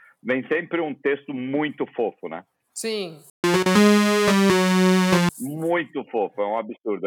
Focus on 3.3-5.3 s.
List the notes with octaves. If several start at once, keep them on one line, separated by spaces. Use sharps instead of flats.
F3
F#3
F#3
G#3
G3
F#3
F3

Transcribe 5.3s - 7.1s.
Muito fofo, é um absurdo.